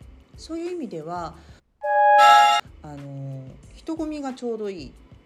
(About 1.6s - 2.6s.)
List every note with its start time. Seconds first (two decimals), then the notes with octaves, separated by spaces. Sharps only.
1.84 D5 G#5
2.18 F5 E6 A#6